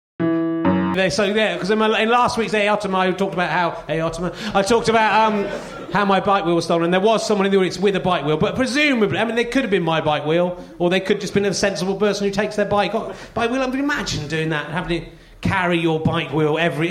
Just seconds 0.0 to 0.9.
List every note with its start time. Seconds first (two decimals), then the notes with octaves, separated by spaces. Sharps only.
0.20 E3
0.65 F#2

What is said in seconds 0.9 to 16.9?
They so yeah, because in, in last week's A Ottoman, I talked about how A Ottoman. I talked about um, how my bike wheel was stolen. and There was someone in the audience with a bike wheel, but presumably, I mean, they could have been my bike wheel, or they could just been a sensible person who takes their bike bike wheel. I mean, imagine doing that, having to carry your bike wheel every.